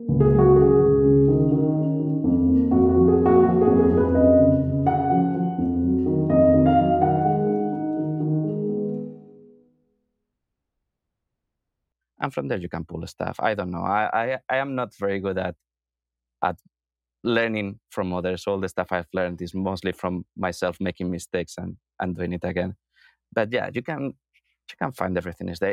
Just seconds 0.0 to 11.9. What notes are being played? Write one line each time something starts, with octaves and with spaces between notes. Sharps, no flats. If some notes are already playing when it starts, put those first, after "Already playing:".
Already playing: A#3
C#2
G#4
F#3
F#4
C#3 G#4
C#2
C#3
D#3
D#3
C#4
D#3
F2
A#3
F2 F#4
F#4
F3
G#4
A#3
F#4
F3 F#4
G#4
F2
G#4
F2
B4
F#2 D#5
C#3
C#3
C#3 F#5
F3
F3
F2
F#3
D#3
F2 D#5
D#3
F5
F#3
D#3 F#5
G#3
D#4
D#4
D#3
D#3
G#3
B3